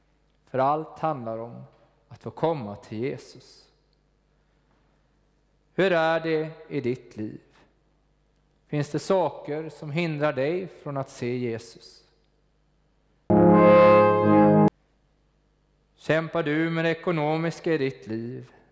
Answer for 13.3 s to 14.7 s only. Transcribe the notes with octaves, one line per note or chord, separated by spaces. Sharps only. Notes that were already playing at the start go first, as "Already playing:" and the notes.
Already playing: G#2 F3 G#3
G#4 C5
G#2 D#3 G#3 G#4 C5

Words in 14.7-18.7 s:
Kämpar du med det ekonomiska i ditt liv